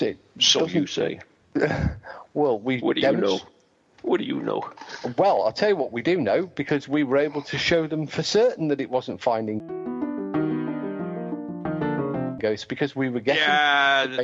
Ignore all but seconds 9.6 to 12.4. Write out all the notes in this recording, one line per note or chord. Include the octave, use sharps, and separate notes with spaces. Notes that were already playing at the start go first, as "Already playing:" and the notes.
Already playing: E3
F#4
B3
D4
G3
D#3 D#4 F#4
B3
D4
G3
F3
A#3
D4
F3
D#3 F3 D#4
D3 A#3 D4
C#3 C#4 D4
C3 F3 C4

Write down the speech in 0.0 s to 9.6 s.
it So you say. well we What do you know? What do you know? well I'll tell you what we do know because we were able to show them for certain that it wasn't finding